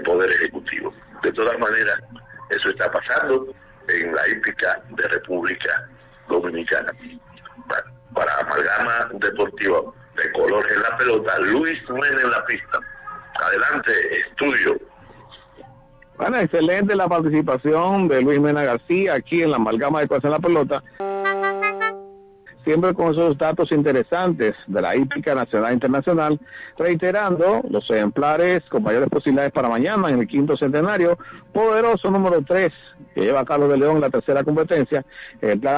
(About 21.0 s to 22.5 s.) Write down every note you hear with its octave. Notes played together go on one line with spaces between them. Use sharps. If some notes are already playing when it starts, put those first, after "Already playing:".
Already playing: G3
G4
G4
G#4
A4